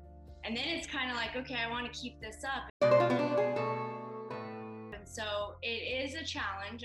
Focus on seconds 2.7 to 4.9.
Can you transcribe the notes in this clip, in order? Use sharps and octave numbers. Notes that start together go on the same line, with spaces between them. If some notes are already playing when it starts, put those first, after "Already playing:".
B2 G#3 D5
C5
F4
B3
D4
G#4
B2 A3 A4
A2 E3 A3 B4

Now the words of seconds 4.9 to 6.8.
And so it is a challenge.